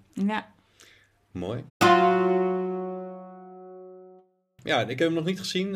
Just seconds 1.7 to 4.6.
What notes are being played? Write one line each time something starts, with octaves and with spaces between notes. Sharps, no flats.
F#3 F4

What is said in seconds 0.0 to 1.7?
Ja, Mooi.